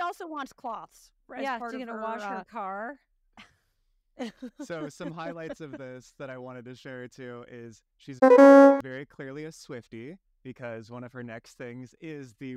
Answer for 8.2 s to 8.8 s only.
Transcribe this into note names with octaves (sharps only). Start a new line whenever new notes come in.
C4
B4
C#4